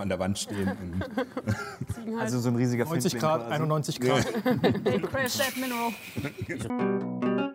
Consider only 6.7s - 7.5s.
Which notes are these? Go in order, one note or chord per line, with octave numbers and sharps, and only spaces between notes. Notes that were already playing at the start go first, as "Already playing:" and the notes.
Already playing: B3
B2 G3
B1
B2 G3
C#4